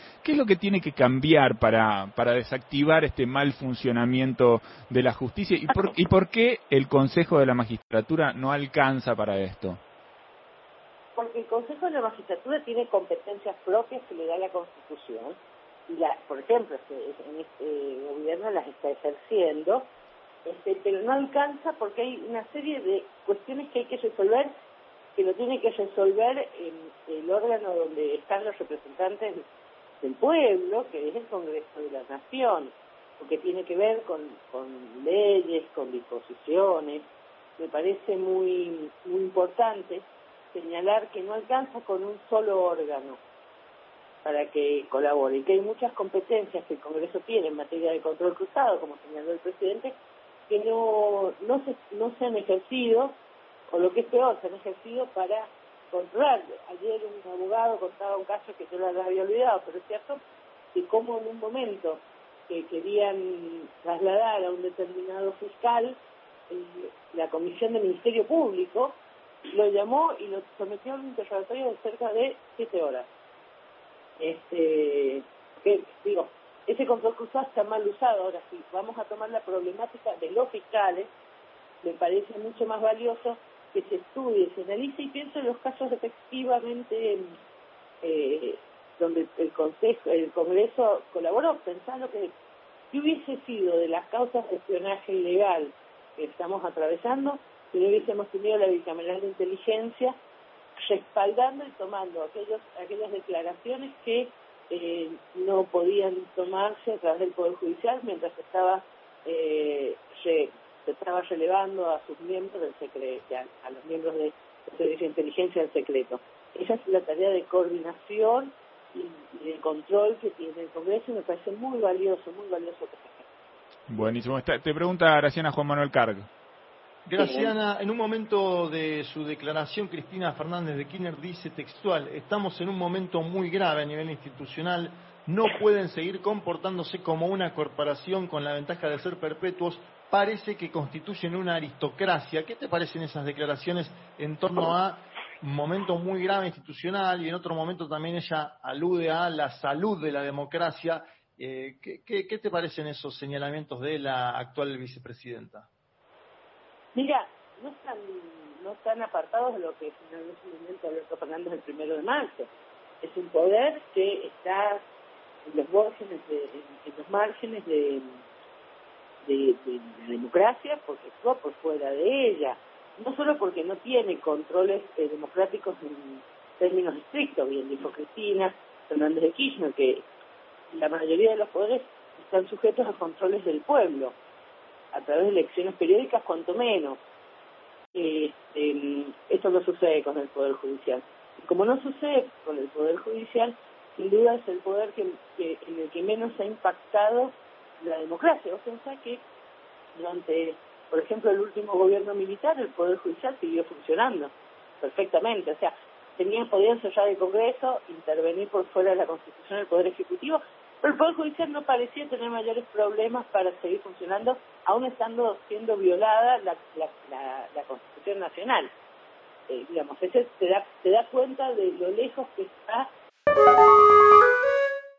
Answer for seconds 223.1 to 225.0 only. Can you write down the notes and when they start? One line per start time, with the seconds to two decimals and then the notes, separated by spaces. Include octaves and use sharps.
223.27 D5
223.36 G#4 C#5
223.47 F#5
223.58 G#4 A5
223.68 C#6
223.79 D6
223.90 D6
224.00 C#6
224.12 D6
224.22 B4
224.43 C#5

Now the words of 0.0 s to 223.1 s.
¿Qué es lo que tiene que cambiar para, para desactivar este mal funcionamiento de la justicia y por, y por qué el Consejo de la Magistratura no alcanza para esto? Porque el Consejo de la Magistratura tiene competencias propias que le da la Constitución. Y la, por ejemplo, este, en este gobierno las está ejerciendo, este, pero no alcanza porque hay una serie de cuestiones que hay que resolver, que lo tiene que resolver el órgano donde están los representantes del pueblo, que es el Congreso de la Nación porque tiene que ver con, con leyes, con disposiciones. Me parece muy, muy importante señalar que no alcanza con un solo órgano para que colabore y que hay muchas competencias que el Congreso tiene en materia de control cruzado, como señaló el presidente, que no, no, se, no se han ejercido, o lo que es peor, se han ejercido para controlar. Ayer un abogado contaba un caso que yo lo había olvidado, pero es cierto que como en un momento que querían trasladar a un determinado fiscal, la Comisión del Ministerio Público lo llamó y lo sometió a un interrogatorio de cerca de siete horas. Este, que, digo, ese control cruzado está mal usado. Ahora, si vamos a tomar la problemática de los fiscales, me parece mucho más valioso que se estudie, se analice y piense en los casos efectivamente eh, donde el Consejo, el Congreso colaboró, pensando que si hubiese sido de las causas de espionaje ilegal que estamos atravesando, si no hubiésemos tenido la bicameral de inteligencia respaldando y tomando aquellos, aquellas declaraciones que eh, no podían tomarse a través del Poder Judicial mientras estaba eh, se estaba relevando a sus miembros del secreto, a, los miembros de, de inteligencia del secreto. Esa es la tarea de coordinación y, el control que tiene el Congreso me parece muy valioso, muy valioso. Buenísimo. Te pregunta Graciana Juan Manuel Carg. Graciana, en un momento de su declaración, Cristina Fernández de Kirchner dice textual, estamos en un momento muy grave a nivel institucional, no pueden seguir comportándose como una corporación con la ventaja de ser perpetuos, parece que constituyen una aristocracia. ¿Qué te parecen esas declaraciones en torno a momento muy grave institucional y en otro momento también ella alude a la salud de la democracia. Eh, ¿qué, qué, te parecen esos señalamientos de la actual vicepresidenta? Mira, no están, no están apartados de lo que finalmente momento Alberto Fernández el primero de marzo. Es un poder que está en los márgenes de, en, los márgenes de, de la democracia porque actúa por fuera de ella no solo porque no tiene controles eh, democráticos en términos estrictos, bien dijo Cristina Fernández de Kirchner, que la mayoría de los poderes están sujetos a controles del pueblo, a través de elecciones periódicas, cuanto menos. Este, esto no sucede con el Poder Judicial. Y como no sucede con el Poder Judicial, sin duda es el poder que, en el que menos ha impactado la democracia. O sea, que durante por ejemplo, el último gobierno militar, el Poder Judicial siguió funcionando perfectamente. O sea, tenían, podían cerrar el Congreso, intervenir por fuera de la Constitución del Poder Ejecutivo Pero el Poder Judicial no parecía tener mayores problemas para seguir funcionando, aún estando siendo violada la, la, Constitución Nacional. Eh, digamos, ese te da, te da cuenta de lo lejos que está